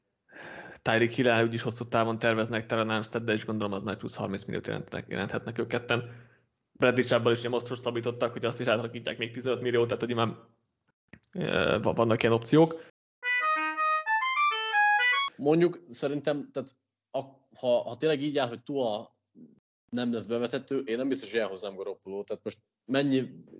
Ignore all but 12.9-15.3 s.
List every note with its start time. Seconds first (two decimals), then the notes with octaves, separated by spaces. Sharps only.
13.24 B4
13.42 D#5
13.56 D#4
13.77 D#5
14.07 A5
14.22 C6
14.36 D6
14.51 A4
14.73 G#5
14.99 B4
15.13 C#6